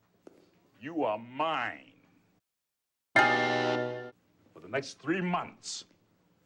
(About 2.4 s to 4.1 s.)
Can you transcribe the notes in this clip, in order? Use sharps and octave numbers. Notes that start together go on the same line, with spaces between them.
B2 D#4 G4 G#4 G5 F6 A6 C7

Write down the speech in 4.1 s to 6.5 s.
for the next three months.